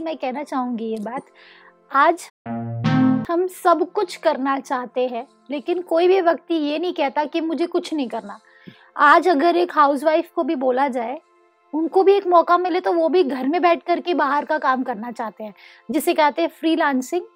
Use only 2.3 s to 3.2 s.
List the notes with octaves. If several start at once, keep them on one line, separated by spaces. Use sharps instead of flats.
A#2
D#3 A3 C4